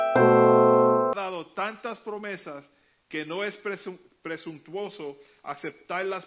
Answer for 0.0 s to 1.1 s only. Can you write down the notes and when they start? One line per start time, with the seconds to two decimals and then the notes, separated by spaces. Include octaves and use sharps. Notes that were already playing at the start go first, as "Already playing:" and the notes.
Already playing: E5 G5
0.15 B2 A3 C5